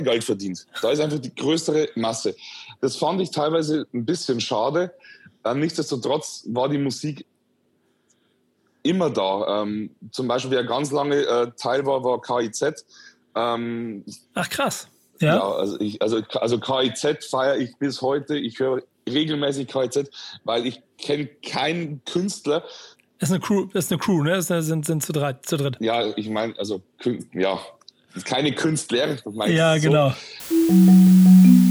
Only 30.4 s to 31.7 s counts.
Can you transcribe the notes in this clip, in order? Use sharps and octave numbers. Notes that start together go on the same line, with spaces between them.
E4
F#3
F#3
F#3
F#3
B3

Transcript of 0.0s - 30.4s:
Geld verdient. Da ist einfach die größere Masse. Das fand ich teilweise ein bisschen schade. Äh, nichtsdestotrotz war die Musik immer da. Ähm, zum Beispiel, wer ganz lange äh, Teil war, war KIZ. Ähm, Ach krass. Ja, ja also, ich, also, also KIZ feiere ich bis heute. Ich höre regelmäßig KIZ, weil ich kenne keinen Künstler, ist eine Crew, ist eine Crew, ne? Eine, sind, sind zu, drei, zu dritt. Ja, ich meine, also, ja, keine Künstler, ja, so, genau.